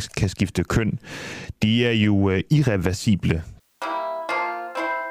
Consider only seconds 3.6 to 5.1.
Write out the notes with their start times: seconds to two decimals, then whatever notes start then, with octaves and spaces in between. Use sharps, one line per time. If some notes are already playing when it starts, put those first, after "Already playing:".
3.82 G3 A#3 E4
4.29 F3 A#3 F4
4.75 C4 E4 G#4 C5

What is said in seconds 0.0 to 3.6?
kan skifte køn, de er jo øh, irreversible